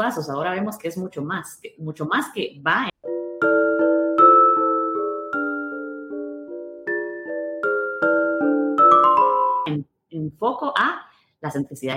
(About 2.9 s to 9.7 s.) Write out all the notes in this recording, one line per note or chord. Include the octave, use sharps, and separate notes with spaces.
F4 B4 D5
E4 A4 D5 F6
E4 B4 D5
F4 A4 C5 E6
E4 A4 C5
G#4 D5
D4 G#4 B4 D5 F6
D4 A4 C5
D4 G#4 D5
F4 B4 D5
F4 G#4 D5 A6
E4 B4 D5
G#4 C5 F6
E4 B4 D5 F6
D4 A4 C5
F4 B4 D5 E6
D6
C6
G#4 C5 B5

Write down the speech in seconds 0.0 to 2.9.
pasos. Ahora vemos que es mucho más, mucho más que va